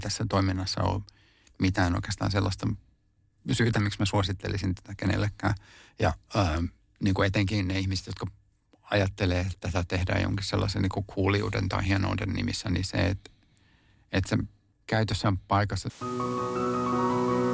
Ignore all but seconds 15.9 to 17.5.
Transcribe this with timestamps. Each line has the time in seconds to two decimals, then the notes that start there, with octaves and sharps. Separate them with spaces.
16.01 B2 D#6
16.19 F#3 B3 C#6
16.38 B2 D#6
16.55 F#3 B3 E6
16.74 B2 D#6
16.86 C#6
16.92 F#3 B3
16.98 A#5
17.10 B2 B5
17.28 F#3 B3 C#6